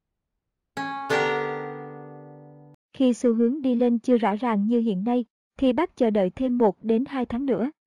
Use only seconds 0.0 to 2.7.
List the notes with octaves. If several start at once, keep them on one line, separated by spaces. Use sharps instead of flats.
C#4
D3 B3 D4 G4 A#4 A#5